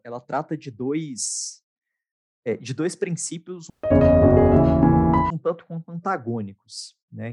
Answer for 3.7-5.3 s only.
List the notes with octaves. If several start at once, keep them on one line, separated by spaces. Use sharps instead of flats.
D#5
F#1 E2 C#3 C#5
D#5
F#1 E2 C#3 F#4
G#4
D#2 C#3 E3 E5
D#2 C#3 E3 G#5
B5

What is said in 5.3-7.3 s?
um tanto quanto antagônicos, né?